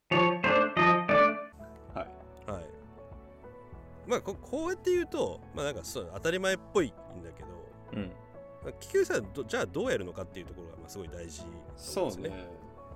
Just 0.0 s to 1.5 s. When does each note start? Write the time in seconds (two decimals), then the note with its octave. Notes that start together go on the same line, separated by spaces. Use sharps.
0.11 F3 C#5
0.44 A3 D4 C5
0.77 F3 D#5
1.09 A3 D4 D5